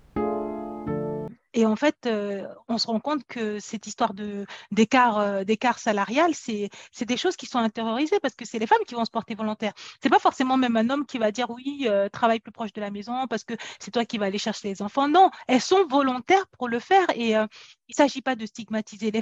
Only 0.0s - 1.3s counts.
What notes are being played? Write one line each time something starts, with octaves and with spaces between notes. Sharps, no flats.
A3 D4 F4 G#4
D3 F3 A3 D4 A4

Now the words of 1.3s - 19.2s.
et en fait, euh, on se rend compte que cette histoire d'écart euh, d'écart salarial, c'est des choses qui sont intériorisées parce que c'est les femmes qui vont se porter volontaires. C'est pas forcément même un homme qui va dire oui, euh, travaille plus proche de la maison parce que c'est toi qui vas aller chercher les enfants. Non, elles sont volontaires pour le faire et il ne s'agit pas de stigmatiser les